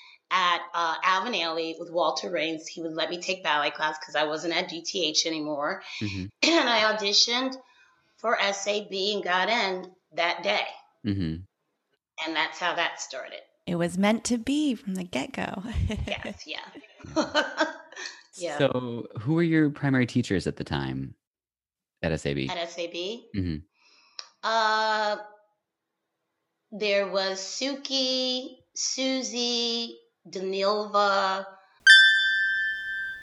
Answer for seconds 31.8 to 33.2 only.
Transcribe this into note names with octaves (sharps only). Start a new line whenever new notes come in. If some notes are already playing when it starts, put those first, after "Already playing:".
G6 A6